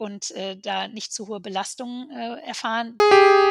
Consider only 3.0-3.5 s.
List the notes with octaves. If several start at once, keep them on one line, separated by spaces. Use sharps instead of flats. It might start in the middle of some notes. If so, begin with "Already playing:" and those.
Already playing: G#4
G4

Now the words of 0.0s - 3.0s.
und äh, da nicht zu hohe Belastungen äh, erfahren.